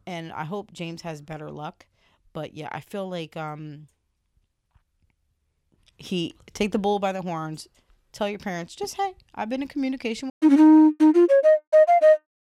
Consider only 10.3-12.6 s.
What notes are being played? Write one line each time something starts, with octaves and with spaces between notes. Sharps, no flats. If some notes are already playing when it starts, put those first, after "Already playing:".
D#4
C#4
D#4
D#4
F4
C#5
D#5
D#5
F5
D#5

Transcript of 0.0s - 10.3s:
and i hope james has better luck but yeah i feel like um he take the bull by the horns tell your parents just hey i've been in communication